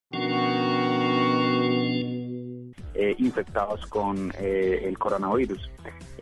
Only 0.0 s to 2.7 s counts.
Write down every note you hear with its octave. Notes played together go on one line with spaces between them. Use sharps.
B2 D#3 F3 C#4 D4 F#4